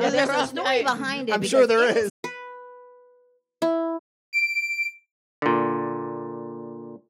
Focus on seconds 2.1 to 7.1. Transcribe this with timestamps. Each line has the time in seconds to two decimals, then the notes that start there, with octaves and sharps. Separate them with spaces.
2.24 B4
3.62 E4
4.33 D7
5.42 A#2 D3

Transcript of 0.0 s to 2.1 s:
Well, there's a Right. story behind it. I'm because sure there is.